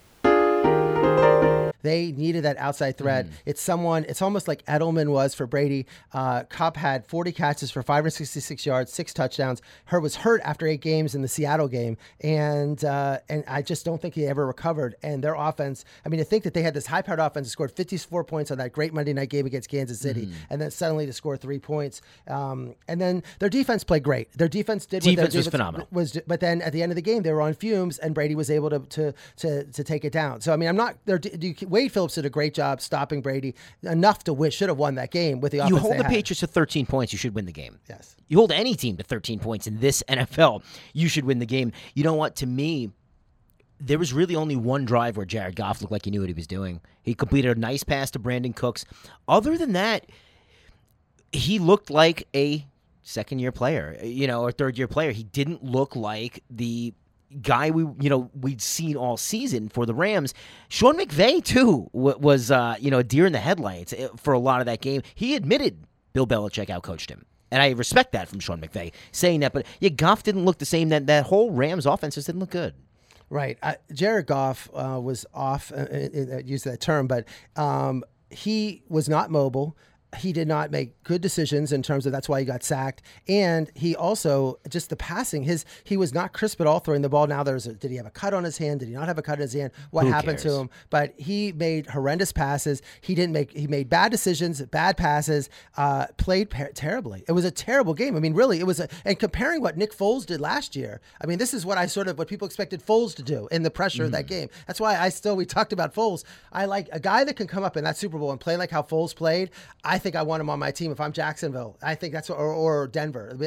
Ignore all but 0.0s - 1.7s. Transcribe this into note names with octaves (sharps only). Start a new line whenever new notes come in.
D4 F4 G#4
D#3 G4 A#4
A#4
D#3 G#4 C5
C5
A#4 D5
D#3 A#4 D5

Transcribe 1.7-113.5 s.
They needed that outside threat. It's someone. It's almost like Edelman was for Brady. Uh, Kupp had 40 catches for 566 yards, six touchdowns. Her was hurt after eight games in the Seattle game, and uh, and I just don't think he ever recovered. And their offense. I mean, to think that they had this high-powered offense, that scored 54 points on that great Monday night game against Kansas City, and then suddenly to score three points. Um, and then their defense played great. Their defense did. Defense was phenomenal. Was but then at the end of the game they were on fumes, and Brady was able to to to, to take it down. So I mean, I'm not. They're, Wade Phillips did a great job stopping Brady enough to win. Should have won that game with the offense. You hold the had. Patriots to 13 points, you should win the game. Yes. You hold any team to 13 points in this NFL, you should win the game. You know what? To me, there was really only one drive where Jared Goff looked like he knew what he was doing. He completed a nice pass to Brandin Cooks. Other than that, he looked like a second year player, you know, or third year player. He didn't look like the guy we you know we'd seen all season for the Rams. Sean McVay too wa- was uh, you know a deer in the headlights eh, for a lot of that game. He admitted Bill Belichick outcoached him. And I respect that from Sean McVay saying that, but yeah, Goff didn't look the same. That that whole Rams offense just didn't look good. Right. Uh, Jared Goff uh, was off, uh, uh, uh, use that term, but um, he was not mobile. He did not make good decisions in terms of that's why he got sacked, and he also just the passing. His he was not crisp at all throwing the ball. Now there's a, did he have a cut on his hand? Did he not have a cut on his hand? What Who happened to him? But he made horrendous passes. He didn't make he made bad decisions, bad passes. Uh, played per- terribly. It was a terrible game. I mean, really, it was. A, and comparing what Nick Foles did last year, I mean, this is what I sort of what people expected Foles to do in the pressure of that game. That's why I still we talked about Foles. I like a guy that can come up in that Super Bowl and play like how Foles played. I think I want him on my team if I'm Jacksonville. I think that's or, or Denver.